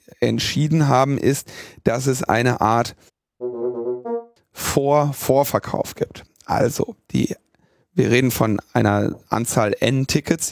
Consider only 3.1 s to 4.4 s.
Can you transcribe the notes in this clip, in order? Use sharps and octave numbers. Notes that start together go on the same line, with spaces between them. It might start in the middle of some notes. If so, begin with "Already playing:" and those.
B2
A#2
B2
A#2
B2
A#3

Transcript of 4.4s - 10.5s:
Vor-Vorverkauf gibt. Also die wir reden von einer Anzahl N Tickets.